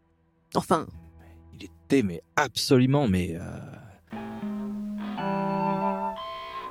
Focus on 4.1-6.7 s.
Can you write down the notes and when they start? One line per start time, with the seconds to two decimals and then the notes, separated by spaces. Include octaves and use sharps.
4.13 A2 C3 G#5
4.42 G#3
5.00 B1 B3
5.18 E3 G3 F#5 G#5 A5
5.81 E5
6.18 B1 C6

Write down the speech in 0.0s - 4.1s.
Enfin, Il était mais absolument mais euh,